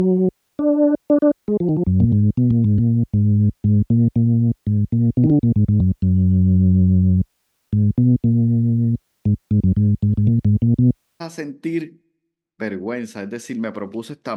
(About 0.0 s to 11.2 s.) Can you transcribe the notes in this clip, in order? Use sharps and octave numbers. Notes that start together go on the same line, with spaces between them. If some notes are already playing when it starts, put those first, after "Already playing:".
Already playing: F#3
D4
D4
D4
G#3
F3
D#3
F3
F#2
A#2
G#2
B2
A#2
G#2
A#2
G#2
G#2
A#2
A#2
G#2
A#2
B2
D#3
D3
A#2
G#2
G#2
F#2
F#2
G#2
B2
A#2
G#2
G#2
F#2
G#2
G#2
G#2
A#2
G#2
A#2
B2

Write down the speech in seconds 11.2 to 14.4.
a sentir vergüenza, es decir, me propuse esta